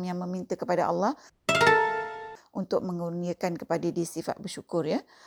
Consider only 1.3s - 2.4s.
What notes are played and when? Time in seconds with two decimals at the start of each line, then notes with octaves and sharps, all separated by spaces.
1.49 E5
1.55 F5
1.61 A#4
1.66 A4